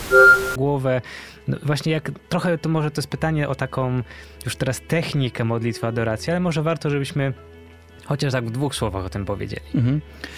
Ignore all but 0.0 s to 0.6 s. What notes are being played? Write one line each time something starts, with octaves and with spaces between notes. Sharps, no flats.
G4 C5 F6